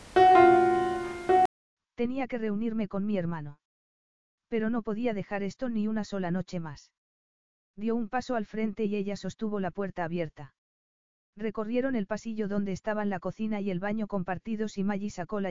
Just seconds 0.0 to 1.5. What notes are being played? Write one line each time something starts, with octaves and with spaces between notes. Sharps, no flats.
F#4
F4
F#4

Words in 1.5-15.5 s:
Tenía que reunirme con mi hermano. Pero no podía dejar esto ni una sola noche más. Dio un paso al frente y ella sostuvo la puerta abierta. Recorrieron el pasillo donde estaban la cocina y el baño compartidos y Maggie sacó la